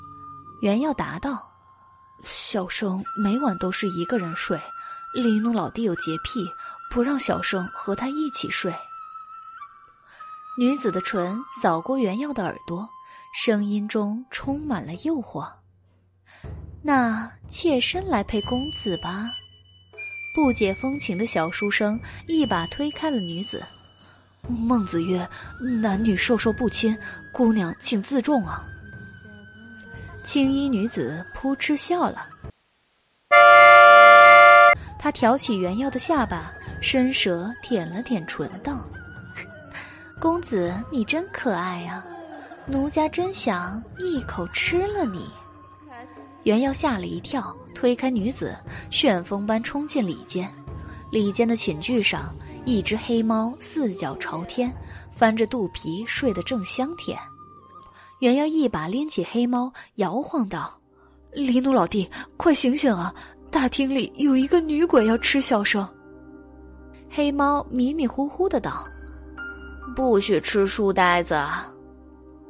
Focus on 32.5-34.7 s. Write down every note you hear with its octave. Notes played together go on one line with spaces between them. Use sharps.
D5 F5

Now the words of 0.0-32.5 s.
袁耀答道：“小生每晚都是一个人睡，黎奴老弟有洁癖，不让小生和他一起睡。”女子的唇扫过袁耀的耳朵，声音中充满了诱惑。那妾身来陪公子吧。不解风情的小书生一把推开了女子。孟子曰：“男女授受不亲，姑娘请自重啊。”青衣女子扑哧笑了，